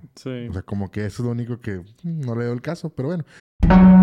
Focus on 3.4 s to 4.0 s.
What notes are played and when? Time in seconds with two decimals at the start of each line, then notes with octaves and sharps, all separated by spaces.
3.63 E3
3.70 F#3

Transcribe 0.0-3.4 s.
Sí. O sea, como que eso es lo único que no le doy el caso. Pero bueno,